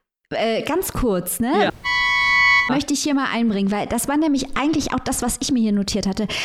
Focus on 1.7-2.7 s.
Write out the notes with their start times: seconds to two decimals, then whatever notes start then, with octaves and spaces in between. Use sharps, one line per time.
1.84 B5 C#6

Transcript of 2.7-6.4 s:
möchte ich hier mal einbringen, weil das war nämlich eigentlich auch das, was ich mir hier notiert hatte.